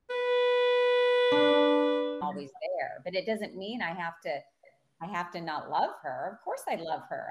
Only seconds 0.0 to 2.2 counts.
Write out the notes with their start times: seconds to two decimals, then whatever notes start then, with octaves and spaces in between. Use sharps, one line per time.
0.10 B4
1.32 D4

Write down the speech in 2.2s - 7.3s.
always there. But it doesn't mean I have to I have to not love her. Of course I love her.